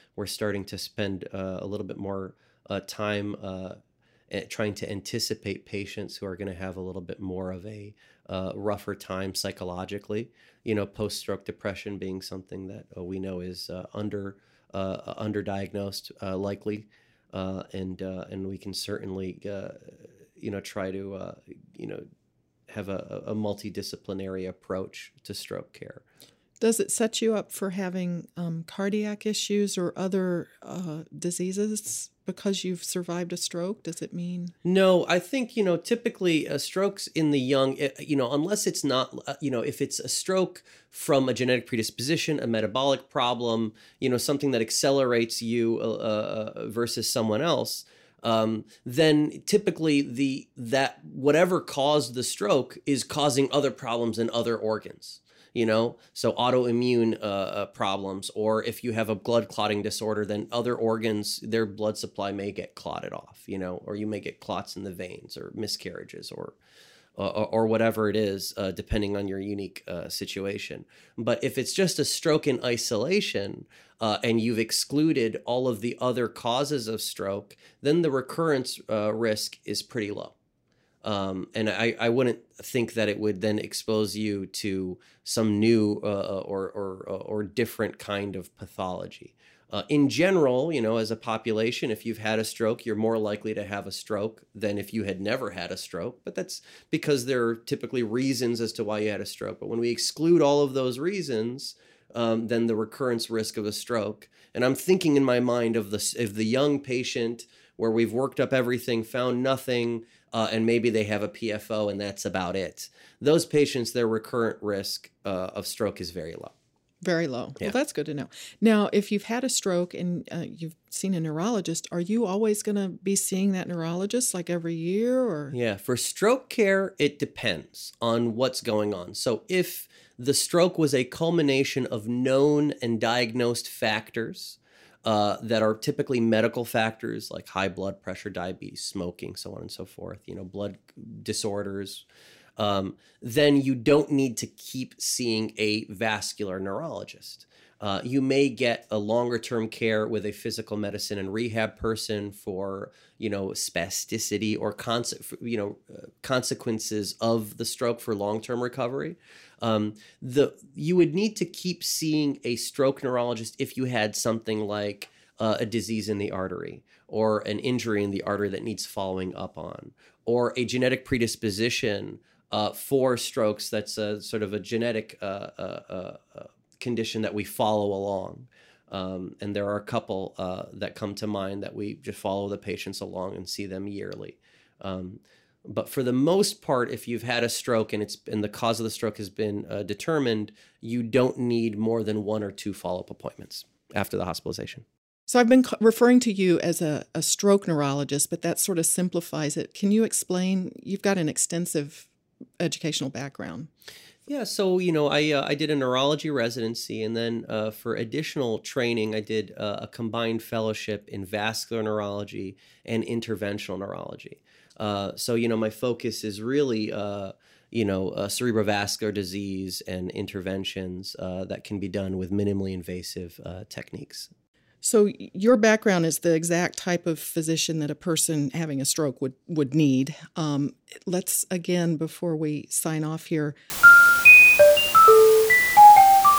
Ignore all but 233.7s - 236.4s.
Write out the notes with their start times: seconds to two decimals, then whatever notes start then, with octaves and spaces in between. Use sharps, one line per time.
233.83 F6
234.25 D#7
234.59 D5
234.77 F7
234.95 E6
235.08 A4
235.50 B6
235.77 G#5
235.97 G5
236.25 D6